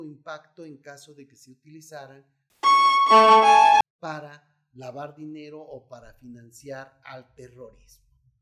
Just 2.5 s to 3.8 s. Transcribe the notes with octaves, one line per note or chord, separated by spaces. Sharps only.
C#6
A3 C#6
G#5 A5